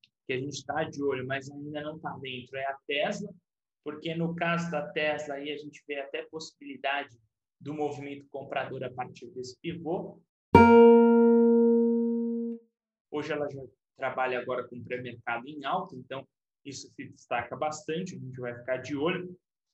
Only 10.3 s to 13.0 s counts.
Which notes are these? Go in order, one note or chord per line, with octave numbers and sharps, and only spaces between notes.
A#3 A#4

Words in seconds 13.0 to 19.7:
Hoje ela já trabalha agora com pré-mercado em alta, então isso se destaca bastante, a gente vai ficar de olho.